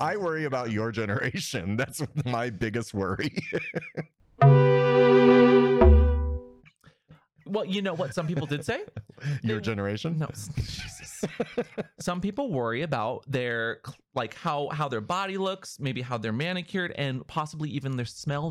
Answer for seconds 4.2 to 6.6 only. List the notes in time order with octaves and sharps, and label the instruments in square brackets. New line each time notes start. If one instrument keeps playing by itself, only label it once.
[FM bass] C#3 [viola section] B3 G4 B4
[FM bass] D2